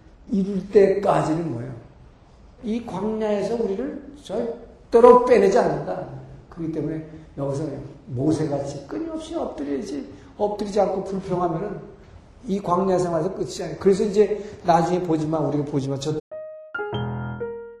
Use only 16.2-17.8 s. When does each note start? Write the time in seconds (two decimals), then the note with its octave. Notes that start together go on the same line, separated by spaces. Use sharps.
16.31 D#5
16.74 G#4 F6
16.93 E1 G#4 G7
17.40 A#4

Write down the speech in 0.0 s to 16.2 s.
이룰 때까지는 뭐예요? 이 광야에서 우리를 절대로 빼내지 않는다. 그렇기 때문에 여기서 모세같이 끊임없이 엎드려야지 엎드리지 않고 불평하면은 이 광야 생활에서 끝이 아니에요. 그래서 이제 나중에 보지만 우리가 보지만 저